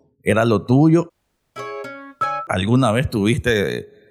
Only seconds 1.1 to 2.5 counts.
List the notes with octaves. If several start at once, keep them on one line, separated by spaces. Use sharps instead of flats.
E4 G#4 C#5
C#4
D3 C#5 G#5 E6